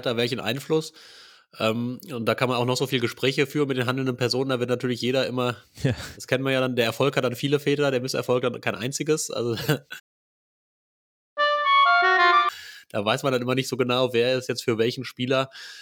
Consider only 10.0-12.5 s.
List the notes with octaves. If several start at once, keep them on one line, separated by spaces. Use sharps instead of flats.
D5
C#6
F5
F#4
F4
D6